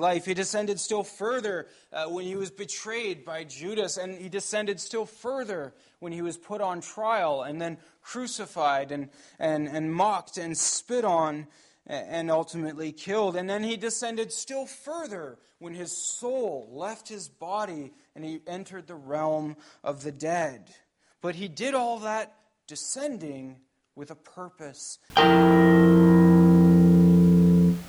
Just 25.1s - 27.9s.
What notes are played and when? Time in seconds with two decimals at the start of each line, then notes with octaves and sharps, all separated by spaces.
25.17 F2 E4 A#4 G5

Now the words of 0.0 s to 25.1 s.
life. He descended still further uh, when he was betrayed by Judas, and he descended still further when he was put on trial and then crucified and, and, and mocked and spit on and ultimately killed. And then he descended still further when his soul left his body and he entered the realm of the dead. But he did all that descending with a purpose